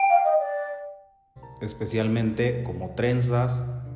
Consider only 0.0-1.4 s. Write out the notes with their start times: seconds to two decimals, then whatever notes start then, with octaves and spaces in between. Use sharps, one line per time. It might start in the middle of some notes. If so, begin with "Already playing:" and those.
Already playing: G5
0.09 F5
0.24 D#5
0.39 D5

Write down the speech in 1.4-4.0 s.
especialmente como trenzas